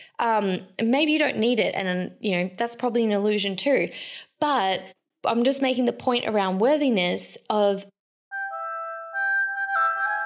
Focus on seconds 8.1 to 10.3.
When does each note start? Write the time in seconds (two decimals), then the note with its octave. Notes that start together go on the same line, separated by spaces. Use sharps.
8.32 G5
8.52 E5
9.14 G5
9.56 G5
9.67 G5
9.76 E5
9.97 G5
10.06 G#5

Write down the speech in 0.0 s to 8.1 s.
um, maybe you don't need it and you know that's probably an illusion too. But i'm just making the point around worthiness of